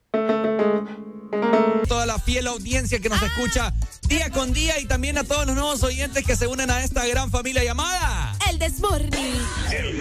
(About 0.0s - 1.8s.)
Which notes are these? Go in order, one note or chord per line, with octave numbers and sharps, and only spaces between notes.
A3
A3
A3
G#3
G#3
A#3
A3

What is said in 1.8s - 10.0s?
toda la fiel audiencia que nos escucha día con día y también a todos los nuevos oyentes que se unen a esta gran familia llamada. El Desmorning.